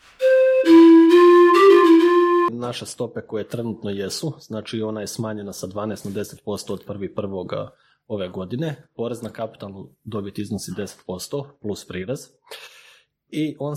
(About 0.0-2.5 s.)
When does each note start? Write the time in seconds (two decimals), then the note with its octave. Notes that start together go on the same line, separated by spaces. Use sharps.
0.21 C5
0.65 E4
1.09 F4
1.54 G4
1.70 F4
1.84 E4
1.99 F4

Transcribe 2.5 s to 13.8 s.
naše stope koje trenutno jesu, znači ona je smanjena sa 12 na 10% od 1.1. ove godine, porez na kapitalnu dobit iznosi 10% plus prirez i on